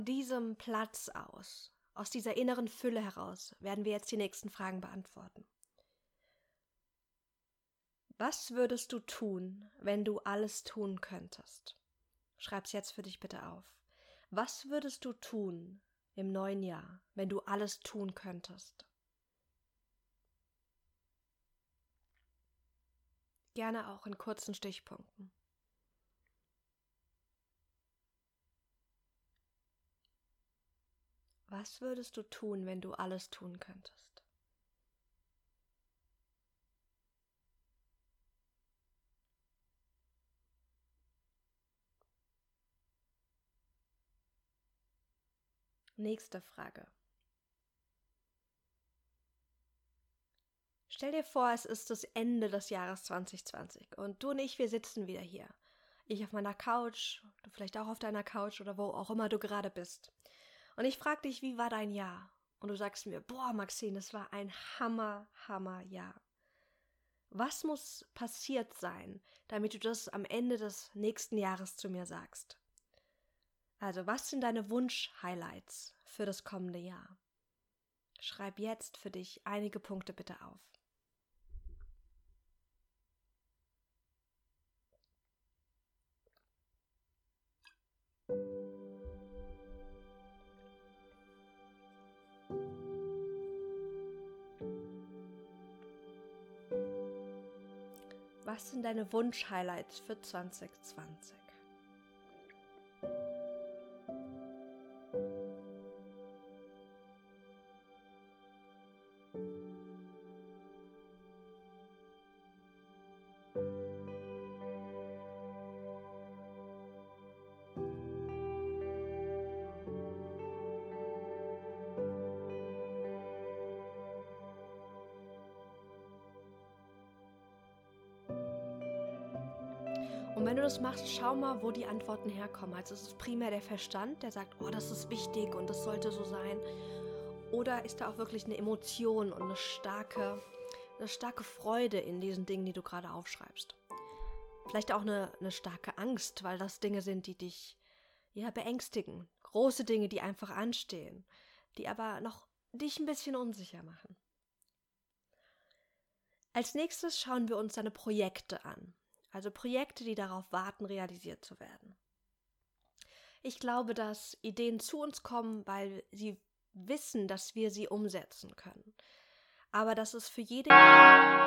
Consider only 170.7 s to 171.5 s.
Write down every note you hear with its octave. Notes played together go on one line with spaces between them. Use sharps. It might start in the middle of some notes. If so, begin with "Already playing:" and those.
Already playing: D#3 F#3 C#4